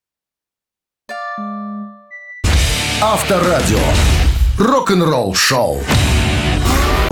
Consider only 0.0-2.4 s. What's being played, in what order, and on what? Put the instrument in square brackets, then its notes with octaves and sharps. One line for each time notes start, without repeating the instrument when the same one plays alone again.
[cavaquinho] D5 F5 [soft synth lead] A6
[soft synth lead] G#3
B6